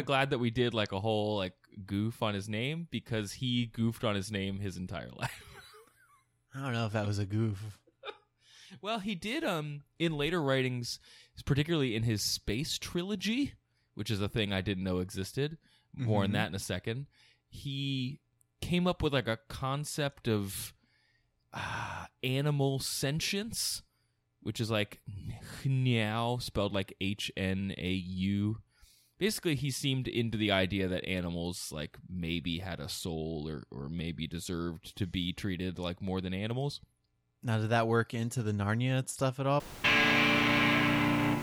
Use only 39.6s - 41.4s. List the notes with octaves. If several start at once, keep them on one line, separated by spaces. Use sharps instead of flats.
A#2 D3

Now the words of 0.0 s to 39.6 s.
of glad that we did like a whole like goof on his name because he goofed on his name his entire life. I don't know if that was a goof. Well, he did um in later writings, particularly in his space trilogy, which is a thing I didn't know existed. More on Mhm. that in a second. He came up with like a concept of uh, animal sentience, which is like Hnau, spelled like H N A U. Basically, he seemed into the idea that animals like maybe had a soul or, or maybe deserved to be treated like more than animals. Now, did that work into the Narnia stuff at all?